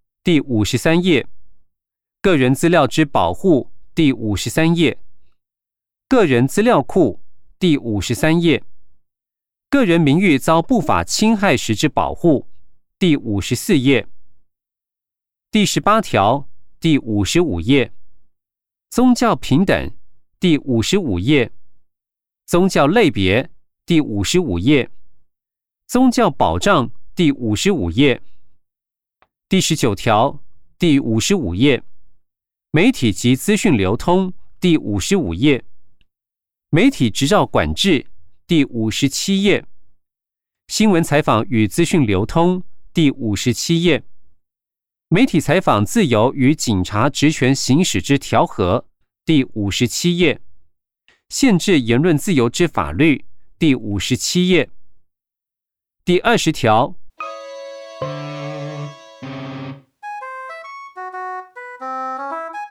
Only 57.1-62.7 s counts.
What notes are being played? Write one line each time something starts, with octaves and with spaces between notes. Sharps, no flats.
E4 C#5 D#6
D3 C5
C#3 C4
G#5
C5
E5
C#6
F#4
F#4
B4
C4
C#4
E4
G#5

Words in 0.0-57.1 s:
第五十三页，个人资料之保护第五十三页，个人资料库第五十三页。个人名誉遭不法侵害时之保护，第五十四页，第十八条，第五十五页，宗教平等，第五十五页，宗教类别，第五十五页，宗教保障，第五十五页，第十九条，第五十五页，媒体及资讯流通，第五十五页，媒体执照管制。第五十七页，新闻采访与资讯流通。第五十七页，媒体采访自由与警察职权行使之调和。第五十七页，限制言论自由之法律。第五十七页，第二十条。